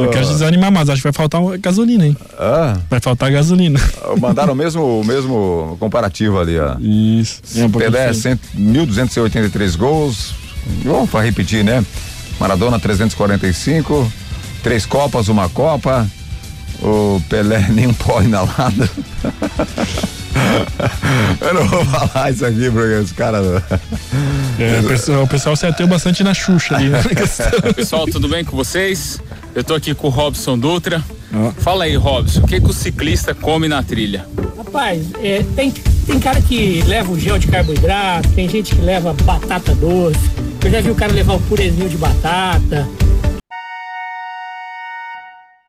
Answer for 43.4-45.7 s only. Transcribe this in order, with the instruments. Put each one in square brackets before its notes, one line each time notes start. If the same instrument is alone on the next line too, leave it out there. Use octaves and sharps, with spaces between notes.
[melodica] F#5 A#5